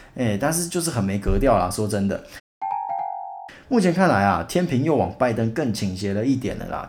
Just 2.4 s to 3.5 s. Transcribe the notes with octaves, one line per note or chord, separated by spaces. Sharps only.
G5 A5
G#5 A#5
F5 G5
F#5 G#5